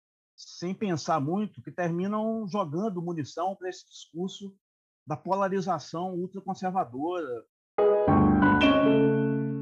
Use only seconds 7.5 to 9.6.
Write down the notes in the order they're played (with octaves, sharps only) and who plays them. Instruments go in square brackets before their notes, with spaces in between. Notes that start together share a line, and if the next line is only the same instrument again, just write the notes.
[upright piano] G#4 B4 D#5 G#5
G1 D2 G5 C#6
D2 B5 F#6
C4 C#4 D#5 D7 E7 G7
C#3 A3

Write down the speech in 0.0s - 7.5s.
sem pensar muito, que terminam jogando munição para esse discurso da polarização ultraconservadora,